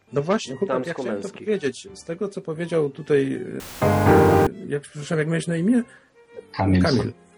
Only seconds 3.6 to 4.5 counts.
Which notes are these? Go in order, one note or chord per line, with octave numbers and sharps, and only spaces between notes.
G1 G#3 G#4
F2 D#3 G3 G4
G4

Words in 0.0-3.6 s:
No właśnie, chłopak, ja chciałem to powiedzieć. Z tego, co powiedział tutaj,